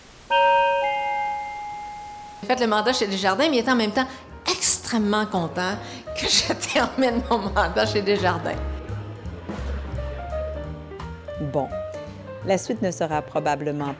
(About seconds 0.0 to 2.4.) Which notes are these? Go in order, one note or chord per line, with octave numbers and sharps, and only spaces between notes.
C#5 A#5 G6 D#7 F7 G7
G#5 C7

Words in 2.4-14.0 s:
fait le mandat chez Desjardins, mais il était en même temps extrêmement content que je termine mon mandat chez Desjardins. Bon, la suite ne sera probablement